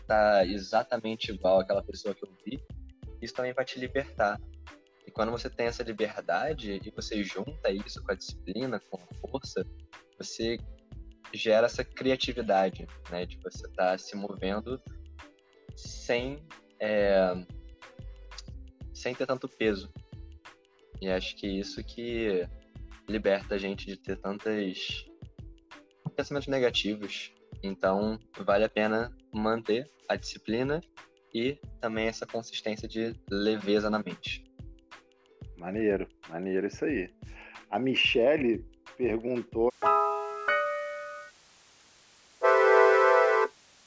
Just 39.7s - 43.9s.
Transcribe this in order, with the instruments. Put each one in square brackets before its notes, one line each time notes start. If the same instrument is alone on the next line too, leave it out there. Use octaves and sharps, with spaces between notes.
[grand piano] G#4 E5 B5 D#6 E6
D5 D#6 F#6 A#6 C#7
[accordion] G4 A4 B4 C5 E5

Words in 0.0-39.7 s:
estar exatamente igual àquela pessoa que eu vi, isso também vai te libertar. E quando você tem essa liberdade e você junta isso com a disciplina, com a força, você gera essa criatividade, né? De você estar tá se movendo sem, é, sem ter tanto peso. E acho que isso que liberta a gente de ter tantas pensamentos negativos. Então, vale a pena manter a disciplina e também essa consistência de leveza na mente. Maneiro, maneiro isso aí. A Michele perguntou